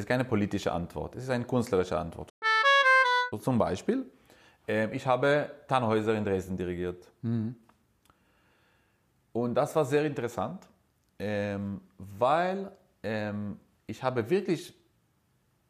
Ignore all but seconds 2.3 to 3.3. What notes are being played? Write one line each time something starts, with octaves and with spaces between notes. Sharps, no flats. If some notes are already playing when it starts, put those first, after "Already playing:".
A4
C#5
C5
B4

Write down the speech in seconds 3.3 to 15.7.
Und zum Beispiel, ähm, ich habe Tannhäuser in Dresden dirigiert. Und das war sehr interessant, ähm, weil ähm, ich habe wirklich